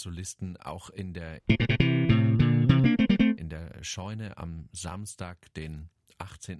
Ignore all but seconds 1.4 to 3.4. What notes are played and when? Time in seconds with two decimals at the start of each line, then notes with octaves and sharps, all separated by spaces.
1.49 A2 C3
1.60 G2 A#2
1.69 A2 C3
1.80 C3 E3
2.09 A2 C3
2.39 A#2 D3
2.69 C3 E3
2.84 A#3 D4
2.99 A3 C4
3.09 G3 A#3
3.19 A3 C4